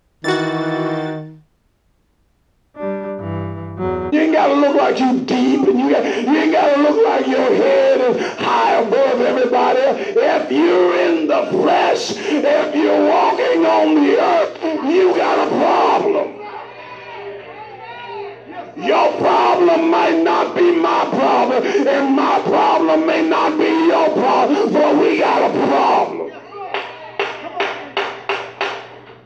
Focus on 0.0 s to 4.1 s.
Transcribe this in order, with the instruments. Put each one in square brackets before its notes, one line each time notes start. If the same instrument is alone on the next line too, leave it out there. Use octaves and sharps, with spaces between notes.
[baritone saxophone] D#3 [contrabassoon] E3 [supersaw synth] F#4 A6
[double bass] G3 D4
G2 E3
E2 F#3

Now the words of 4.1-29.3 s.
You ain't got to look like you deep, and you, got, you ain't got to look like your head is high above everybody. If you're in the flesh, if you're walking on the earth, you got a problem. Your problem might not be my problem, and my problem may not be your problem, but we got a problem.